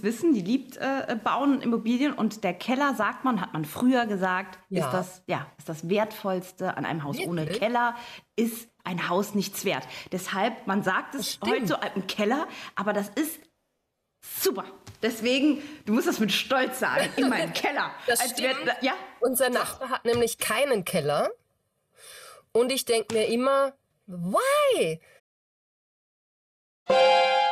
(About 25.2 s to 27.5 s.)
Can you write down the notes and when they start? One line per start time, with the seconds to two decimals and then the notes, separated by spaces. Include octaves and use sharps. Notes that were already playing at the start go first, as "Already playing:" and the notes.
26.90 C5 F5 G5 G#5